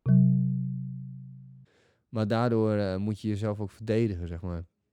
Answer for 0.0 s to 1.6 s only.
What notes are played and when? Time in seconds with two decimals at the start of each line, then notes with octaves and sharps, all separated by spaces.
0.06 C3 F#3